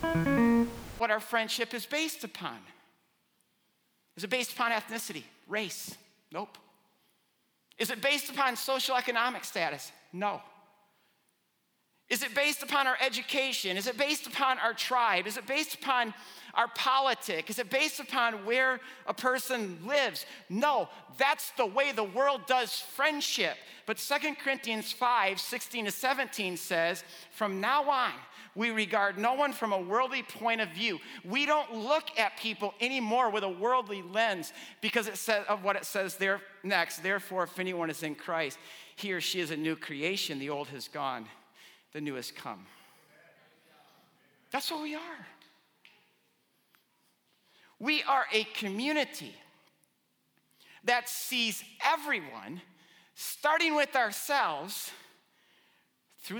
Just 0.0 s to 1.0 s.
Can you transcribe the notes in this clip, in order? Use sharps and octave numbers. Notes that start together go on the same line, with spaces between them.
E4
E3
C#4
A#3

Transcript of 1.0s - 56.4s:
what our friendship is based upon. Is it based upon ethnicity, race? Nope. Is it based upon social economic status? No. Is it based upon our education? Is it based upon our tribe? Is it based upon our politic? Is it based upon where a person lives? No, that's the way the world does friendship. But 2 Corinthians 5 16 to 17 says, From now on, we regard no one from a worldly point of view. We don't look at people anymore with a worldly lens because it says of what it says there next. Therefore, if anyone is in Christ, he or she is a new creation. The old has gone, the new has come. That's what we are. We are a community that sees everyone, starting with ourselves, through